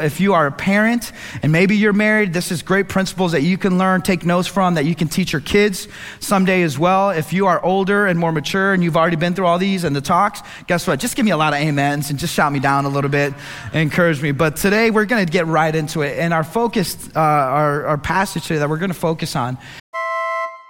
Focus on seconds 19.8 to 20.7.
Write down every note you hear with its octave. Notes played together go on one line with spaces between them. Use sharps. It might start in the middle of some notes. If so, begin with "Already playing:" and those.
E5 C6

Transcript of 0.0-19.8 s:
If you are a parent and maybe you're married, this is great principles that you can learn, take notes from, that you can teach your kids someday as well. If you are older and more mature and you've already been through all these and the talks, guess what? Just give me a lot of amens and just shout me down a little bit and encourage me. But today we're going to get right into it. And our focus, uh, our, our passage today that we're going to focus on